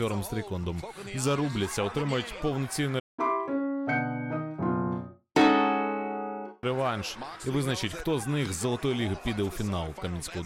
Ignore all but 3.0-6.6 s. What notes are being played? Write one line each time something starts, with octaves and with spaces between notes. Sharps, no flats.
E4 G4 E5 B5 C6 D6
C#4
B2 D3 D#5 F#5 G6 C#7
D#3 D#5 D#6
F#1 B2 F4
G#3 C#4 D#4 F#4 A4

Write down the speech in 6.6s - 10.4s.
реванш і визначить, хто з них з Золотої ліги піде у фінал Кам'янського